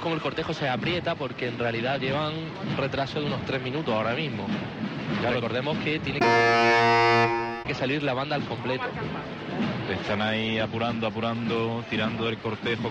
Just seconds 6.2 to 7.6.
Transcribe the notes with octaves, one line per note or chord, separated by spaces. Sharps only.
F4 A#4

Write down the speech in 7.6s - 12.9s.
que salir la banda al completo. Están ahí apurando, apurando, tirando el cortejo